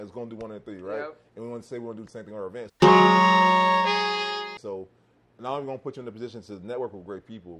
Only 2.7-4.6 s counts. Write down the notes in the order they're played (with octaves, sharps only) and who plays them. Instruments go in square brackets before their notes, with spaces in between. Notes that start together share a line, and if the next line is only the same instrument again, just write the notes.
[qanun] F#3 G#3 [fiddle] C#5 A#5
[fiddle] G#4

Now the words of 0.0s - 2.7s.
It's going to do one of the three, right? Yep. And we want to say we want to do the same thing on our event.